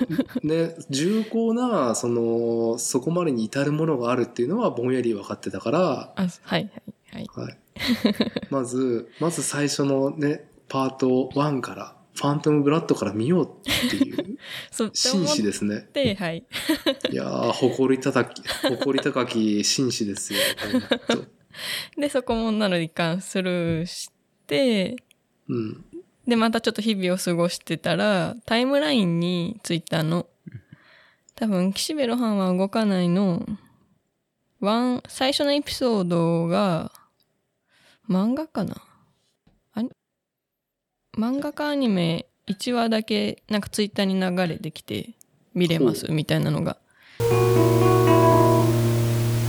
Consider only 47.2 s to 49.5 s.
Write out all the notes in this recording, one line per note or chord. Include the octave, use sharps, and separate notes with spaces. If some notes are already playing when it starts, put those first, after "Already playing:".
Already playing: A#2 A#4
A#2 F#4
A#2 E4
A#2 F#4
A#2 E4
E4
A#2 D#4
A#2
A#2